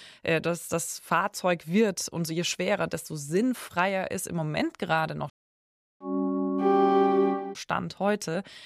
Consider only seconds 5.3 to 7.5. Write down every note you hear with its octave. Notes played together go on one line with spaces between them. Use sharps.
G3 C#4 F#4
G4